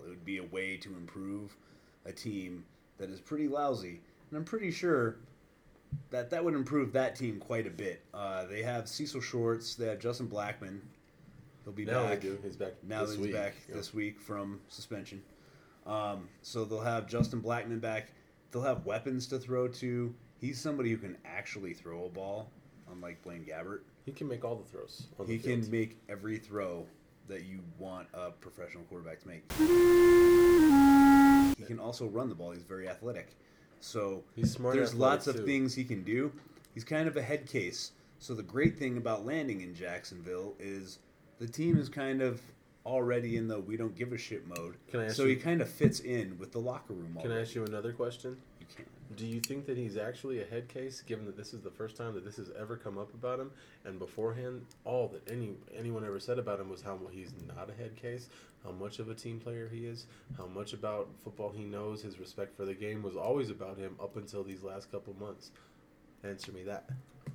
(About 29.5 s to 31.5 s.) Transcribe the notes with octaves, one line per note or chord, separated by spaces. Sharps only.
D#4
F4
D#4
C#4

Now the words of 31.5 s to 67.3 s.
He can also run the ball. He's very athletic. So He's smart there's lots of too. things he can do. He's kind of a head case. So the great thing about landing in Jacksonville is the team is kind of already in the we don't give a shit mode. Can I ask so you- he kind of fits in with the locker room. Can I ask you another question? You can. Do you think that he's actually a head case, given that this is the first time that this has ever come up about him, and beforehand, all that any anyone ever said about him was how he's not a head case, how much of a team player he is, how much about football he knows, his respect for the game was always about him up until these last couple months. Answer me that.